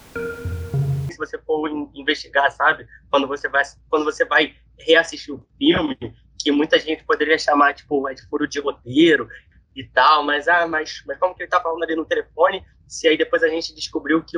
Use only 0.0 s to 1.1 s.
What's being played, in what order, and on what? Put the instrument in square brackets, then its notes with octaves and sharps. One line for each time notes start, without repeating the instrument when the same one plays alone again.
[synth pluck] F2 A#4
F2
C#3